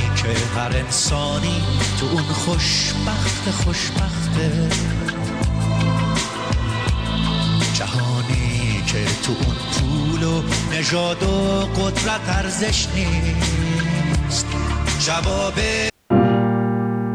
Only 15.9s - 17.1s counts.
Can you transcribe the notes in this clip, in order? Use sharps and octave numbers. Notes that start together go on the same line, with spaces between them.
A#2 G3 A#3 F5